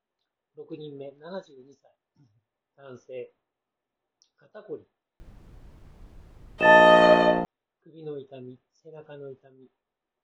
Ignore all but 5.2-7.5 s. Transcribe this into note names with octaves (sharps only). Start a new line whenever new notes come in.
A#1 D#5 A5 A6 E7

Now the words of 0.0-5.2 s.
6人目、72歳。男性。肩こり、